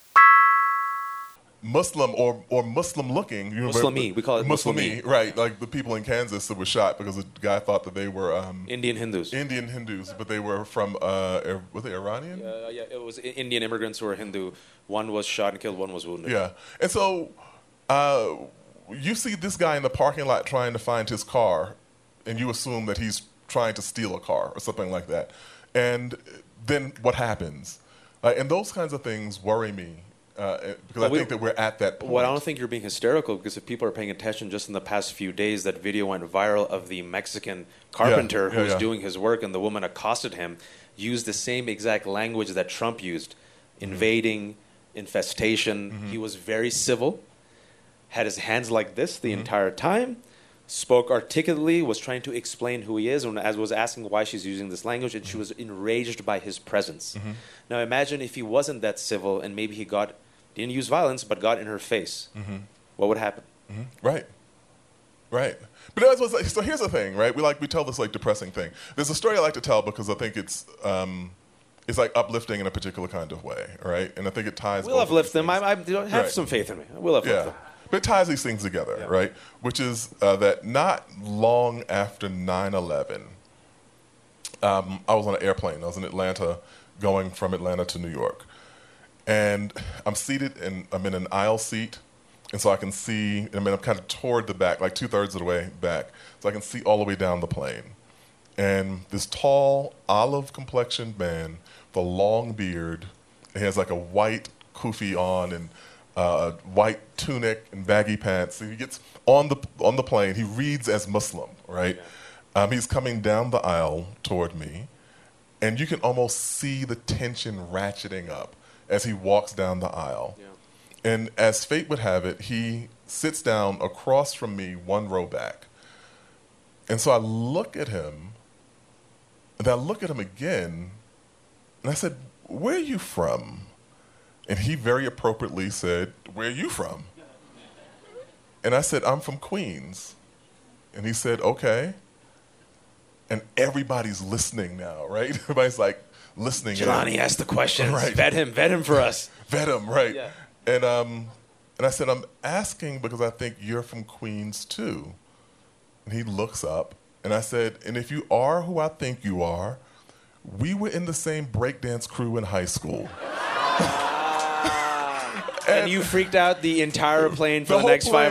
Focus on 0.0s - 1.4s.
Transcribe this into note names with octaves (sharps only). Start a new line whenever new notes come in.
C#6 E6 G#6 B6